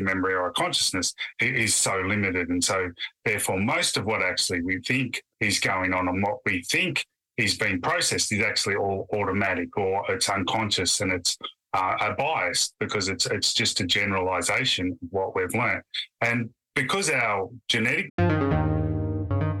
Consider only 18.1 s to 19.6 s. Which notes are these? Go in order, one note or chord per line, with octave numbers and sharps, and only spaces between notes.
G2 F3
D#3
C#3
D#2 D#3
G2 C#3
D#3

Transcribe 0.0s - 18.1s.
memory or our consciousness is so limited. And so therefore most of what actually we think is going on and what we think is being processed is actually all automatic or it's unconscious and it's uh, a bias because it's it's just a generalization of what we've learned. And because our genetic